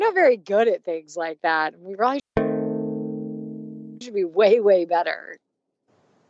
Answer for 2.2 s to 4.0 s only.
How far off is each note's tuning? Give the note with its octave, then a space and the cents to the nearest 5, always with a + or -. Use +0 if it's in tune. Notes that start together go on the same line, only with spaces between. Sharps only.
D#3 -10 A3 +0 C4 +0